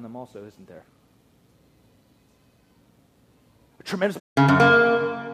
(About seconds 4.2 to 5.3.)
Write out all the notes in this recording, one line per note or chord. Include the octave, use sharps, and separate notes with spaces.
C#3
F#2
A#3